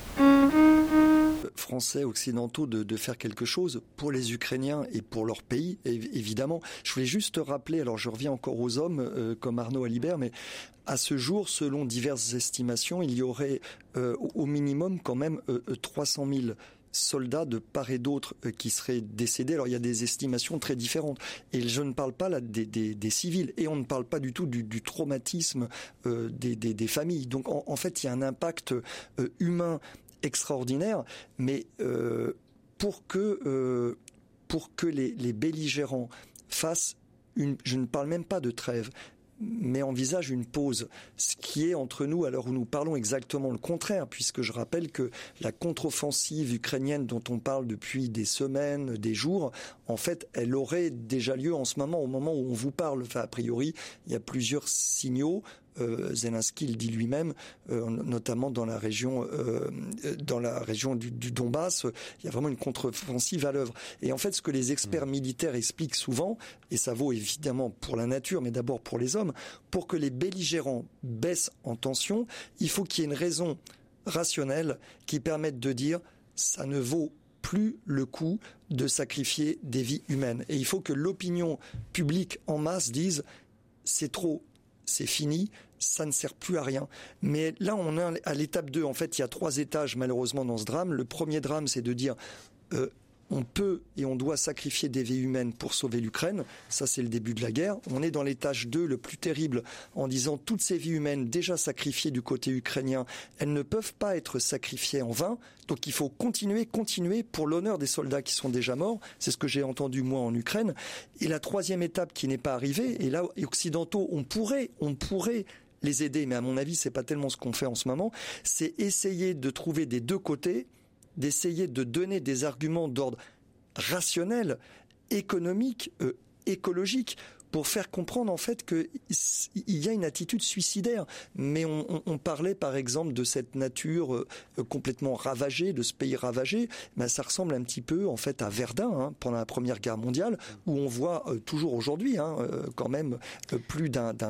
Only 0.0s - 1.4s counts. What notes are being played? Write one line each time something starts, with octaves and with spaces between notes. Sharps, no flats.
C#4
D#4
D#4